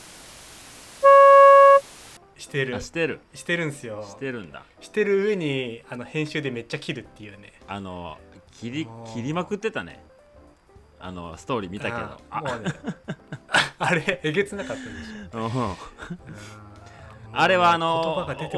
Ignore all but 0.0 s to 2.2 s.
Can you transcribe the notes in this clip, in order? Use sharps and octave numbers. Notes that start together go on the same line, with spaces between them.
C#5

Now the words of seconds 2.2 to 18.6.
してる。あしてる。してるんすよ。してるんだ。してる上にあの編集でめっちゃ切るっていうね。あの切り切りまくってたね。あのストーリー見たけど。あーもうね。あれえげつなかったでしょ。あれはあの